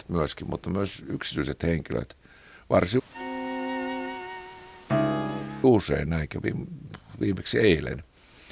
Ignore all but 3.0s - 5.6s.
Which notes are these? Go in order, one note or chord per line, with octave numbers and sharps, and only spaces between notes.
C4 F#4 A#5
C#2 G2 D#4 G#4 E5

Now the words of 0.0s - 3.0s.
myöskin, mutta myös yksityiset henkilöt. Varsin